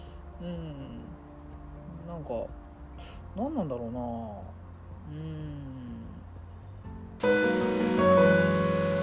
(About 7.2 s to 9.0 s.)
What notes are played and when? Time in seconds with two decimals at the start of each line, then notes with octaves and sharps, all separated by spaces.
7.23 G#2 B4
7.42 F#3 A#3
7.61 G#2
7.80 F#3 A#3
7.97 F#2 C#5
8.17 E3 G#3 B4